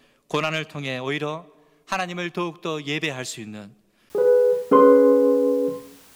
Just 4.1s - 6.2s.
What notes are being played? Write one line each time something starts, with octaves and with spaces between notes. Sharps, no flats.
G#4 B4
C#4 G#4 B4 C6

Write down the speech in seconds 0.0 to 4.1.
고난을 통해 오히려 하나님을 더욱더 예배할 수 있는